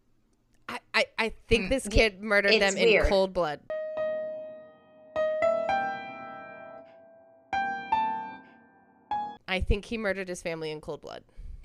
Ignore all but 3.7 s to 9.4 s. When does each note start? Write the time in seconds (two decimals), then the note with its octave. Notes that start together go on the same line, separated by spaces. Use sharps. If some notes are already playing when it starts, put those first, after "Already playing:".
Already playing: D#5
3.97 D#5
5.16 D#5
5.42 E5
5.69 G5
7.53 G5
7.92 A5
9.11 G#5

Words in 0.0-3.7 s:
I, I, I think Mm, this kid murdered it's them in weird. cold blood.